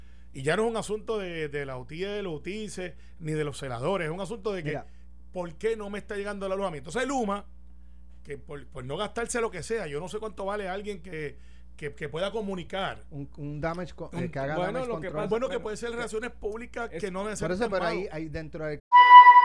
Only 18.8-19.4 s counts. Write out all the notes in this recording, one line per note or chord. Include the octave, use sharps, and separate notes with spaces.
B5